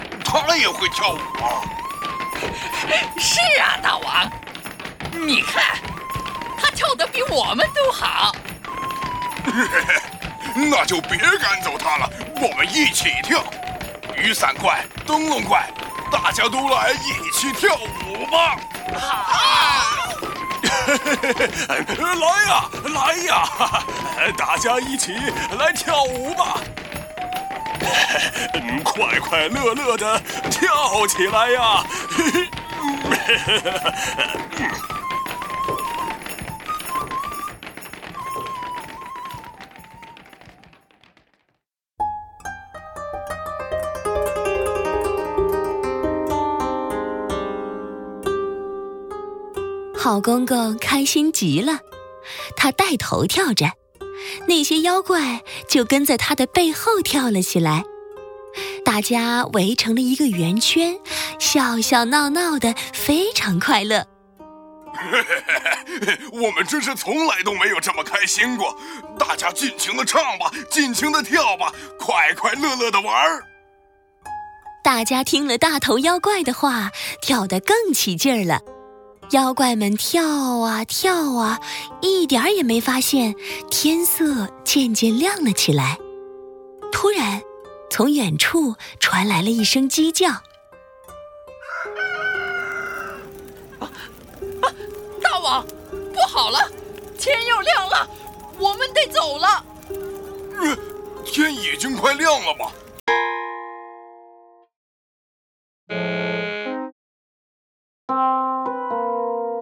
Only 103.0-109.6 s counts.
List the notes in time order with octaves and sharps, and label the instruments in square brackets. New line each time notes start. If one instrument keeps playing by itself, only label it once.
[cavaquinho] F4 A#4 G#5 B5
[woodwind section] A2 F3 [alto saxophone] G#3
[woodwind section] C4 D#4
[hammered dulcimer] C4
B4
A#3